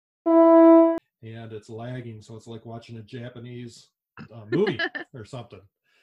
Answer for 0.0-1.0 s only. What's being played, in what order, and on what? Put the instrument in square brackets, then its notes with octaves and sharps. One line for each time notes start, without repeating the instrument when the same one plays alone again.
[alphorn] E4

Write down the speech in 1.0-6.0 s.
and it's lagging, so it's like watching a Japanese uh, movie or something.